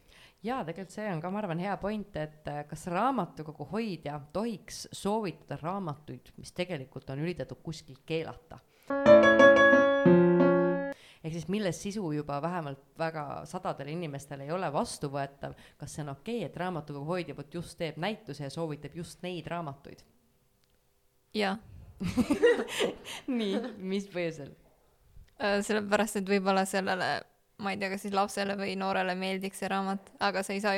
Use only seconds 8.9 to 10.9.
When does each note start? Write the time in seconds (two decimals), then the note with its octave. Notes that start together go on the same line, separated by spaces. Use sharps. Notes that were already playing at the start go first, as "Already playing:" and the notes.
Already playing: C#4
9.06 A2 D5
9.23 C#5
9.39 C#4 C#5
9.56 C#5
9.73 C#4
10.05 F3
10.40 C#4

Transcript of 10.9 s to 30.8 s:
ehk siis milles sisu juba vähemalt väga sadadele inimestele ei ole vastuvõetav, kas see on okei okay,, et raamatukogu hoidja vot just teeb näituse ja soovitab just neid raamatuid? jah nii, mis põhjusel? Äh, sellepärast, et võib-olla sellele, ma ei tea, kas siis lapsele või noorele meeldiks see raamat, aga sa ei saa